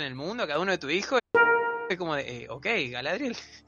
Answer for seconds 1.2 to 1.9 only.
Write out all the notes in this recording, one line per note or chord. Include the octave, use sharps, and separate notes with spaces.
A#4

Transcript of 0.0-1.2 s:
en el mundo, a cada uno de tu hijo,